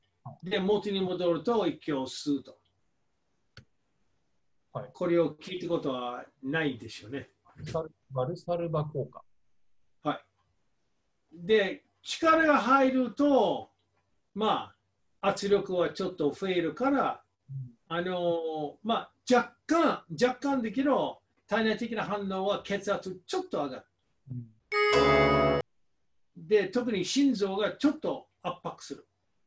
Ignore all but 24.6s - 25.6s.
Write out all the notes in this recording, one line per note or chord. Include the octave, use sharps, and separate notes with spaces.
G#4 D#6 A#6 C#7
D2 C#3 B4 E5 C6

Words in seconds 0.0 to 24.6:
は、で、元に戻ると息を吸うと。はいこれを聞いたことはないでしょうね。バルサルバ効果。で、力が入ると、まあ、圧力はちょっと増えるから、あのまあ、若干、若干だけど、体内的な反応は血圧ちょっと上がる。